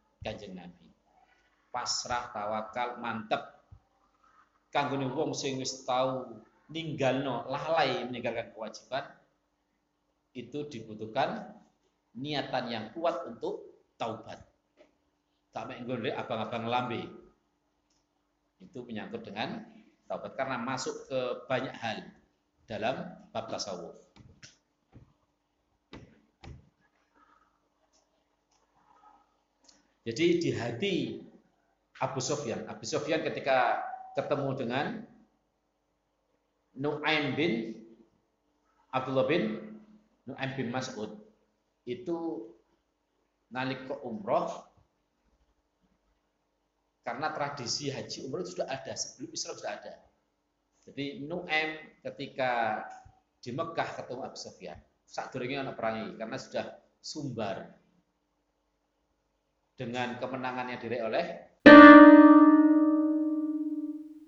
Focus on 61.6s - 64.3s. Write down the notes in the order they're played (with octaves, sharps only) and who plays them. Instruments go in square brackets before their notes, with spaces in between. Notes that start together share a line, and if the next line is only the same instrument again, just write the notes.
[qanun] D4 D#4